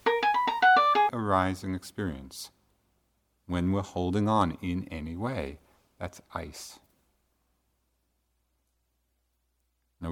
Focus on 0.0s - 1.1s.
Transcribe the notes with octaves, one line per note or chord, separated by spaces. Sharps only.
A#4
G#5
B5
A#5
F#5
D5
G#4